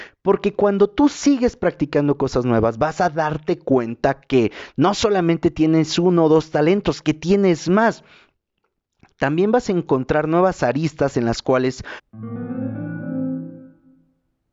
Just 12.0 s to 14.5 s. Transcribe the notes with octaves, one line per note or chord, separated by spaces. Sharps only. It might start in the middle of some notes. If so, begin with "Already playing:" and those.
A2
A#3
F3 B3
C4
A2
C#4
E3 D4
E3
C4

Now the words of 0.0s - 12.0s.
Porque cuando tú sigues practicando cosas nuevas, vas a darte cuenta que no solamente tienes uno o dos talentos, que tienes más. También vas a encontrar nuevas aristas en las cuales